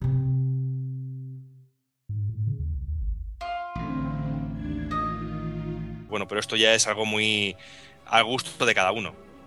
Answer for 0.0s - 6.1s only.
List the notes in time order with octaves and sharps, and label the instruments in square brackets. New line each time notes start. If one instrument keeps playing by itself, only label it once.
[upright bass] C3 C4
[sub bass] G#2
A2
C#3
D#2
C2
D#2
G#1
[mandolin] F4
[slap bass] A1 A2 [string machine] D3 C4
[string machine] D#2 D4 G#6
[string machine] D#3 F4 [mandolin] D#5